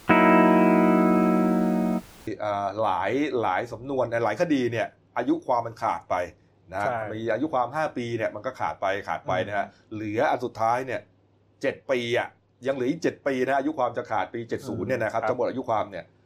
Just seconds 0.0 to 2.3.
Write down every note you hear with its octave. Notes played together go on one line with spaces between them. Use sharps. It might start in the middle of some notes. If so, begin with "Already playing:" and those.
F#3 A#3 D#4 E4